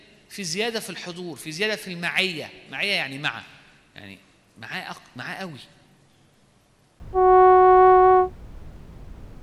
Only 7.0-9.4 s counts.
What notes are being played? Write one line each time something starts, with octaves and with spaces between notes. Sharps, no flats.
F#4